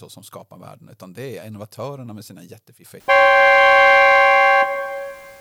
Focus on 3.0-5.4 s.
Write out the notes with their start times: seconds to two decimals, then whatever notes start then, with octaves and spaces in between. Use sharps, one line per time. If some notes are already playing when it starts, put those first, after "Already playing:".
3.09 C#5 G5 C6